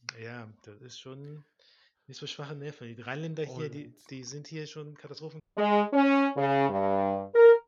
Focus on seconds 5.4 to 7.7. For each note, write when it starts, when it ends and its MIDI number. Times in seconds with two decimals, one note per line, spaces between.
5.57 5.82 56
5.93 6.27 61
6.37 6.68 49
6.69 7.21 43
7.34 7.53 70